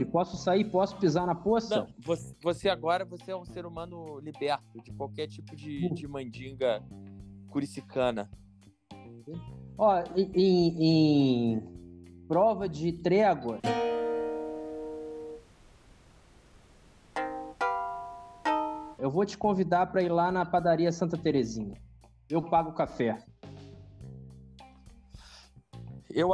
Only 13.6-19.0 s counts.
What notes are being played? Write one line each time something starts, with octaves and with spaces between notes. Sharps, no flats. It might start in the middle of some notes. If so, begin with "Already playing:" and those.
A#3 B3 D#4 A#4 D5 D#5
D#3 C4
G4 B4 F5
D#4 A4 D#5